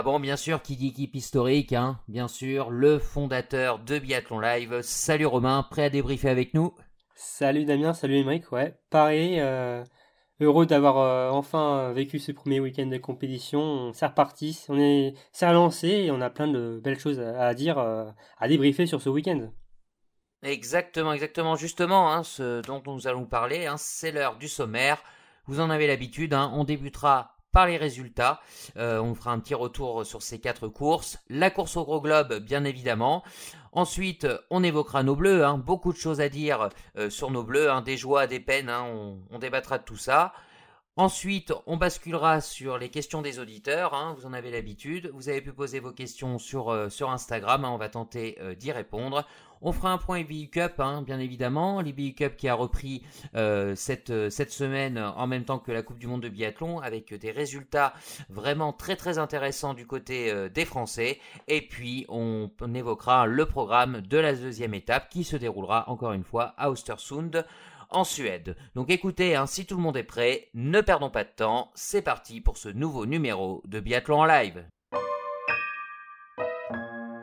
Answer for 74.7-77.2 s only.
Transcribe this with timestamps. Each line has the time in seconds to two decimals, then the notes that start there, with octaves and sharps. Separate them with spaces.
74.92 B4 D5 C6
75.48 D6 G6 G#6 A#6 D#7 E7
76.38 B4 D#5 E5
76.70 A#2 G#6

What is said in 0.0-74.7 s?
Bon, bien sûr, qui dit équipe historique, hein, bien sûr, le fondateur de Biathlon Live. Salut Romain, prêt à débriefer avec nous? Salut Damien, salut Émeric, ouais. Pareil, euh, heureux d'avoir euh, enfin vécu ce premier week-end de compétition. C'est reparti, on est, c'est relancé et on a plein de belles choses à, dire, euh, à débriefer sur ce week-end. Exactement, exactement. Justement, hein, ce dont nous allons parler, hein, c'est l'heure du sommaire. Vous en avez l'habitude. Hein, on débutera par les résultats. Euh, on fera un petit retour sur ces quatre courses. La course au gros globe, bien évidemment. Ensuite, on évoquera nos bleus. Hein, beaucoup de choses à dire euh, sur nos bleus. Hein, des joies, des peines. Hein, on, on débattra de tout ça. Ensuite, on basculera sur les questions des auditeurs. hein, vous en avez l'habitude. Vous avez pu poser vos questions sur euh, Instagram. hein, on va tenter euh, d'y répondre. On fera un point EBU Cup, hein, bien évidemment. L'EBU Cup qui a repris euh, cette, semaine en même temps que la Coupe du Monde de biathlon avec des résultats vraiment très très intéressants du côté des Français. Et puis on, on évoquera le programme de la deuxième étape qui se déroulera encore une fois à Östersund en Suède. Donc écoutez, hein, si tout le monde est prêt, ne perdons pas de temps. C'est parti pour ce nouveau numéro de Biathlon en live.